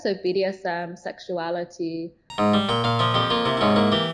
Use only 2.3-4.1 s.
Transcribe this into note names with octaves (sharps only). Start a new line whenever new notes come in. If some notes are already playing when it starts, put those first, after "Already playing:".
Already playing: A#5
G#2
G3
A#2 G5
A#2 F5
F3 E5
F2 G4
A#3 F4
C3 E4
E4
G#2 C#4
A#3 E4
E3 G4